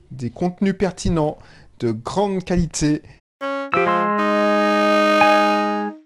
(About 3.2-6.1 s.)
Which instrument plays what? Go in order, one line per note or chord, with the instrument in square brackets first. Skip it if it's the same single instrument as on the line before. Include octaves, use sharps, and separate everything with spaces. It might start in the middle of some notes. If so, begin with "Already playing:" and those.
[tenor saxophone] C#4
[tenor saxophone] F3 [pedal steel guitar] G4 E6
[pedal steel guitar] G#3 C6 E6
[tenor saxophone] D#4
[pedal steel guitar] G#3 G#5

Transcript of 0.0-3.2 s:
des contenus pertinents, de grande qualité,